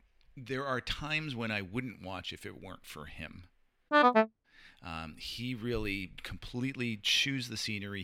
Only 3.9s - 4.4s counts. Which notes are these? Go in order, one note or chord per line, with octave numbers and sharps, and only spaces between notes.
D4
B3
A3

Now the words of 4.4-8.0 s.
Um, he really completely chews the scenery.